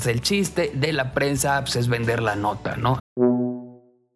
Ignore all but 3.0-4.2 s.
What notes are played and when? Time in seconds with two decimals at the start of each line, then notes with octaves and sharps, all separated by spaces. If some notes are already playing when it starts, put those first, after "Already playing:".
3.18 B2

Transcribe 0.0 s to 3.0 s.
El chiste de la prensa pues, es vender la nota, ¿no?